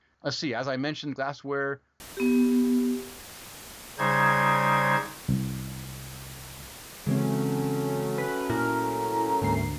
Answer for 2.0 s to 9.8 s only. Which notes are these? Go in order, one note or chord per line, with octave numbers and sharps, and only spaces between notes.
B3 G4
C#3 G3 D#4 C5 G#6
C2
C#3 E3 F#3 G#3 A3 C4 C#4
B4
A#2 E4 A#4
D2 G#2 A#3 C7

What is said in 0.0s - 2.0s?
Let's see. As I mentioned, glassware.